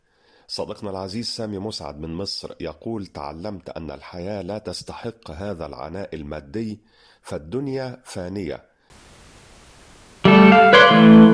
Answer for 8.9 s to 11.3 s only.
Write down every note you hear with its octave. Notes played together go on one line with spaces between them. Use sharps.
G3 A3 A4
F5
B4 C#5 D5 C6
E3 A3